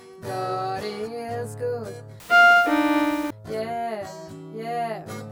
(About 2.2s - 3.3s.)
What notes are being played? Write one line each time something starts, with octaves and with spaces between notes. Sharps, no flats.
F5
D4 D#4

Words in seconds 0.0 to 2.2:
God is good.